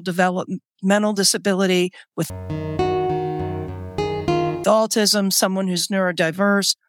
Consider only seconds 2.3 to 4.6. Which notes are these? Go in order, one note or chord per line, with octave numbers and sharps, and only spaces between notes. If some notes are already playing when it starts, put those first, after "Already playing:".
Already playing: F#2
D#3
D#3 F#4
D#3
F#2
F#2
D#3 G#4
D#3 F4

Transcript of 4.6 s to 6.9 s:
autism, someone who's neurodiverse